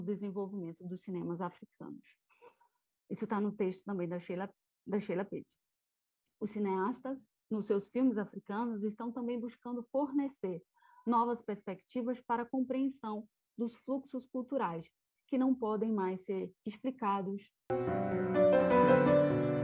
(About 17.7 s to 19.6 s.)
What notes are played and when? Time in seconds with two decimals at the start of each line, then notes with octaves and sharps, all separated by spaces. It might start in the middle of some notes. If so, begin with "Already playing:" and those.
Already playing: B2 C4 F#4
17.87 G2
18.11 F#3
18.34 F#3 D4 D5
18.53 C4 C5
18.59 F#2
18.70 B3 B4
18.83 D3
18.88 C4 C5
19.06 C4 D4 D5
19.30 B2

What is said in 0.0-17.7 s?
desenvolvimento dos cinemas africanos. Isso está no texto também da Sheila, da Sheila Pitt. Os cineastas, nos seus filmes africanos, estão também buscando fornecer novas perspectivas para a compreensão dos fluxos culturais, que não podem mais ser explicados,